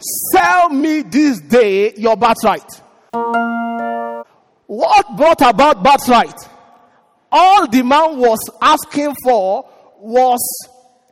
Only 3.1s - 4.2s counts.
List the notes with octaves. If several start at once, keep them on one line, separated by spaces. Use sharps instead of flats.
A#3
F5
D5